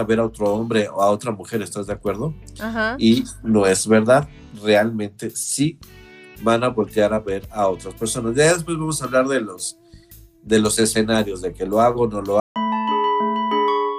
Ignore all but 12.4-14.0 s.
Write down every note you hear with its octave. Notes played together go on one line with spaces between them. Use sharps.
A3 B5
A5
D4 G#4 B5
B5
A3
B5
D4 G#4 B5
C#6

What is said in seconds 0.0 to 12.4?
a ver a otro hombre o a otra mujer, ¿estás de acuerdo? Y no es verdad, realmente sí van a voltear a ver a otras personas. Ya después vamos a hablar de los, de los escenarios, de que lo hago, no lo